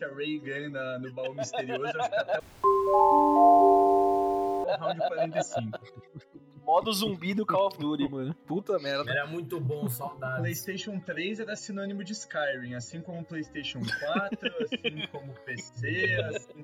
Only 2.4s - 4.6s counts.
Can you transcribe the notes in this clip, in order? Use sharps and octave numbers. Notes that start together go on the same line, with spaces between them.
G4 C6
D5
G#5
A5
D4
A#4 F5
G4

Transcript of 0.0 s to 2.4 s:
a Ray Gun na- no baú misterioso, eu acho que até